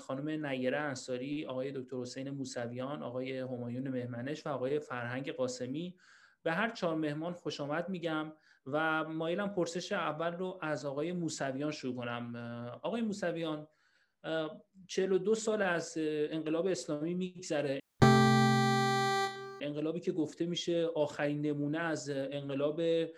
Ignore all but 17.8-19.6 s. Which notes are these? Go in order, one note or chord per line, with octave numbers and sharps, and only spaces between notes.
C3 A3 G4